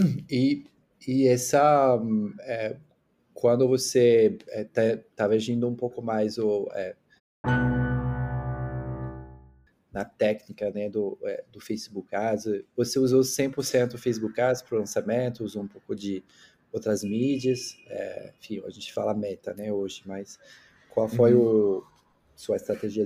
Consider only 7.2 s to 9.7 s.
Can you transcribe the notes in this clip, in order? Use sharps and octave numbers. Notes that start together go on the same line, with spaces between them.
C2 B2 B3 A5 F#6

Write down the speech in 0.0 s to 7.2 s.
E, e essa é, quando você está é, tá agindo um pouco mais o, é,